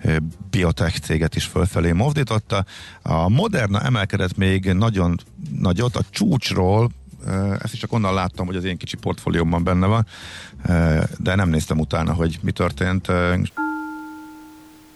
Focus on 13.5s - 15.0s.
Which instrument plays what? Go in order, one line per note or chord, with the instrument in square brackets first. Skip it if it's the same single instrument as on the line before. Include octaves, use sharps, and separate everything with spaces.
[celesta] D#4 A5 F6